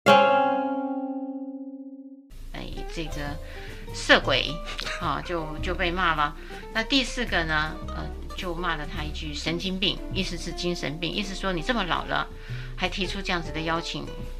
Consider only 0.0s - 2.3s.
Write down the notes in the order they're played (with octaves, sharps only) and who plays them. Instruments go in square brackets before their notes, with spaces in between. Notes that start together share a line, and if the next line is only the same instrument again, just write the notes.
[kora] C4 C#4 F5